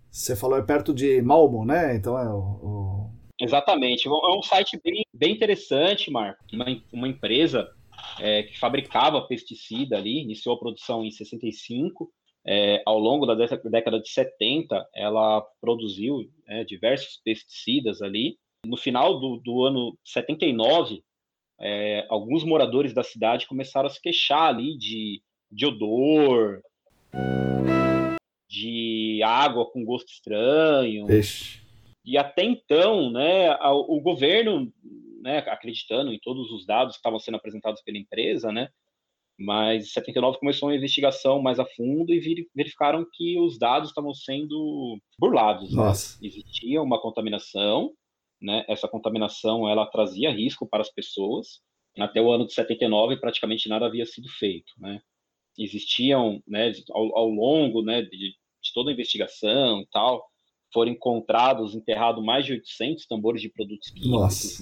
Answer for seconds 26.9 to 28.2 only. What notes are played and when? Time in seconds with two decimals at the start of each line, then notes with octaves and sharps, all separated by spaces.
27.15 C2 F#5
27.64 E4 E5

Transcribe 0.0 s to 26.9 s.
Você falou é perto de Malmo, né? Então é o, o Exatamente. É um site bem, bem interessante, Marco. Uma, uma empresa é, que fabricava pesticida ali, iniciou a produção em 65. É, ao longo da década de 70, ela produziu é, diversos pesticidas ali. No final do, do ano 79, é, alguns moradores da cidade começaram a se queixar ali de, de odor,